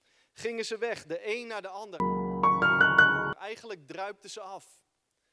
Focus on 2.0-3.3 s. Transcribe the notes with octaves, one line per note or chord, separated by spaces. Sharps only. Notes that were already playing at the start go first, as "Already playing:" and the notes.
Already playing: C#2 C#3 F#3 A#3 B5
C#6
F6
F#6
F#6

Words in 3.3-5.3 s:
Eigenlijk druipten ze af.